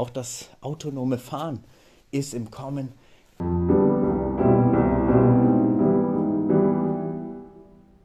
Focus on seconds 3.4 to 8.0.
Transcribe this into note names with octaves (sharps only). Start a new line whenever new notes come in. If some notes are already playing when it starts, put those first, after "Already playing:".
Already playing: F2
D3 G3 B3 D4
C2
B2 G3 C4 E4
C2
B2 G3 C4 E4
G#2
E3 G3 B3 E4
G#2
E3 G3 B3 E4